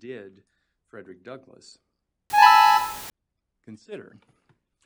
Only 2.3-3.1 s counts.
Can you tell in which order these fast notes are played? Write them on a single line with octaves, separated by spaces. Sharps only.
G#5 A5 B5 E6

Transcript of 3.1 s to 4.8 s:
Consider.